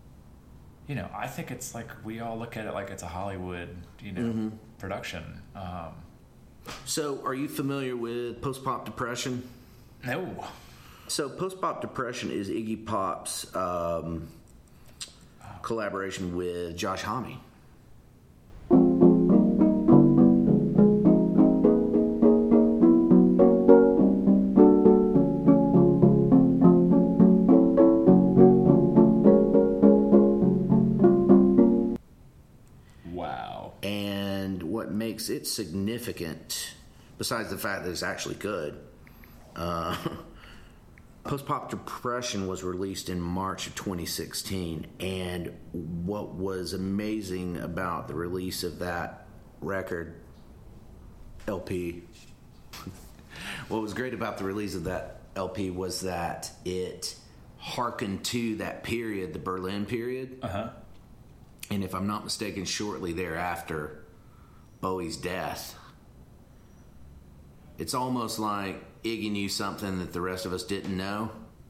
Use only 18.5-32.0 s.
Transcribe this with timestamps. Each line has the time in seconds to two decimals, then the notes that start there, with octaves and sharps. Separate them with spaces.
18.71 F3 G#3 C4 F4
19.01 F3 G#3 C4 F4
19.29 G3 A#3 D#4
19.59 G3 A#3 D#4
19.88 D3 G3 B3 E4
20.18 D3 G3 B3 E4
20.47 D3 F3 G#3
20.76 D3 F3 G#3
21.05 F3 G#3 C4 D#4
21.35 F3 G#3 C4 D#4
21.64 A#3 D#4 G#4 B4
21.93 A#3 D#4 G#4 B4
22.22 A#3 D#4 G#4 C#5
22.51 A#3 D#4 G#4 C#5
22.80 F#3 B3 E4
23.10 F#3 B3 E4
23.39 A#3 C#4 F#4 A#4 C#5
23.68 A#3 C#4 F#4 A#4 C#5
23.97 G3 C4 D#4
24.27 G3 C4 D#4
24.56 G3 A#3 D4 F#4 A4
24.85 G3 A#3 D4 F#4 A4
25.14 D3 F3 A3 C#4
25.44 D3 F3 A3 C#4
25.74 C#3 F3 G#3 C#4 F4
26.02 C#3 F3 G#3 C#4 F4
26.32 F3 A3 C4
26.61 F3 A3 C4
26.90 F#3 A3 C#4
27.20 F#3 A3 C#4
27.49 C4 E4 A4 C#5
27.77 C4 E4 A4 C#5
28.07 C#3 F#3 A#3 C#4 F#4
28.36 C#3 F#3 A#3 C#4 F#4
28.66 D3 F3 A3 C#4 F4
28.94 D3 F3 A3 C#4 F4
29.24 G#3 C#4 F#4 A#4 C#5
29.53 G#3 C#4 F#4 A#4 C#5
29.83 G#3 C#4 F4 A#4 C#5
30.12 G#3 C#4 F4 A#4 C#5
30.41 C#3 F#3 A3
30.70 C#3 F#3 A3
30.99 G3 C4 F4
31.29 G3 C4 F4
31.58 A#3 C#4 F4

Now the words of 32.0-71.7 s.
wow, And what makes it significant, besides the fact that it's actually good, uh, Post Pop Depression was released in March of 2016. And what was amazing about the release of that record, LP, what was great about the release of that LP was that it hearkened to that period, the Berlin period. uh huh, And if I'm not mistaken, shortly thereafter, Bowie's death. It's almost like Iggy knew something that the rest of us didn't know.